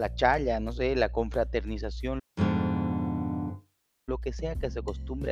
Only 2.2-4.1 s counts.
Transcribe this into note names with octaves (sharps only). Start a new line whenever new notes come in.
F2 G#2 B2 D3